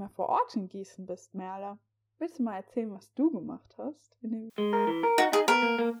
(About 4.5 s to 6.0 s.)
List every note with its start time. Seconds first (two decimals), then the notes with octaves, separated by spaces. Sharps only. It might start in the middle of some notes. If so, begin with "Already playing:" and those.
4.58 G#3
4.73 A#4
4.87 E3
5.03 A#4
5.18 D#4 F#4
5.32 D#4 G#4
5.48 B3 A#4
5.62 A#3
5.79 A#3